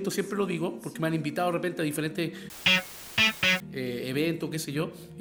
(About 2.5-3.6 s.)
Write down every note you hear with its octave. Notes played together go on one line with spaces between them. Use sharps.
F#3
A3
F#3